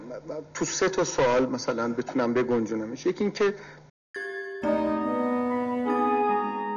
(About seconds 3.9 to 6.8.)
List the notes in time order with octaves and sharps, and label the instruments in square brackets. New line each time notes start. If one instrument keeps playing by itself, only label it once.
[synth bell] G4 G#6 A6
[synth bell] A3 C4 D5 [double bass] D#4 [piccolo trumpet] D#5
[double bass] B3
[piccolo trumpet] B5
[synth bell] C4 D#4 A6 [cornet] G#4 [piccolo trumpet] D#6
[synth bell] G#3 [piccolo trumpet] A#5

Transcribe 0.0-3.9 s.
تو سه تا سوال مثلا بتونم بگنجونمش یکی اینکه